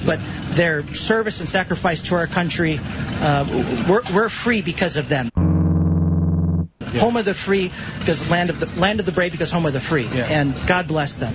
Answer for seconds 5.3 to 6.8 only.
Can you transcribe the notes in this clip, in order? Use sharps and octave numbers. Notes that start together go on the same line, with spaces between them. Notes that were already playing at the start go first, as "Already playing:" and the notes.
F2 D#3